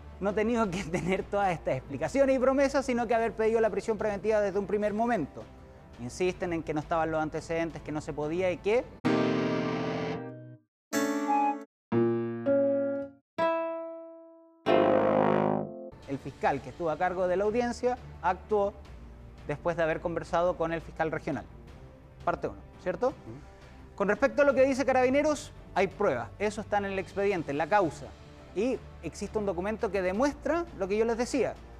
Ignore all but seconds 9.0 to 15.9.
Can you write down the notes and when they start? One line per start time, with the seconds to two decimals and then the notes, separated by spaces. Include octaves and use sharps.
9.05 E2 B2 A3 A#3 C4 D#4 G4
10.93 A3 C#4 D4 A5
11.28 G#5
11.92 A#2
12.46 C#4
13.38 E4 E5
14.66 G#1 F3 A3 C4